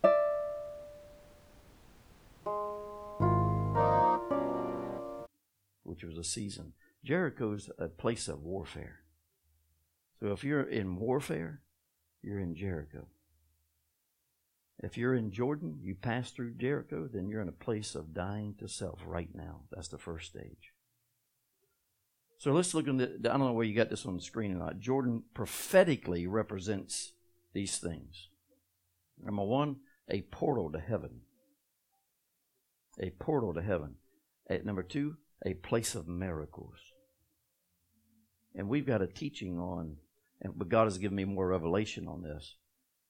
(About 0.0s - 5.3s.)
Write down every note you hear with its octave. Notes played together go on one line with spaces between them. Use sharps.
D5 E5
G#3
G#1 E4 F4
F3 A#3 D#4 A#4 D5
G2 B2 C#4 D5 F5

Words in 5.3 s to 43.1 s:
which was a season. Jericho's a place of warfare. So if you're in warfare, you're in Jericho. If you're in Jordan, you pass through Jericho, then you're in a place of dying to self right now. That's the first stage. So let's look at the, I don't know where you got this on the screen or not. Jordan prophetically represents these things. Number one, a portal to heaven. A portal to heaven. At number two, a place of miracles. And we've got a teaching on, and but God has given me more revelation on this,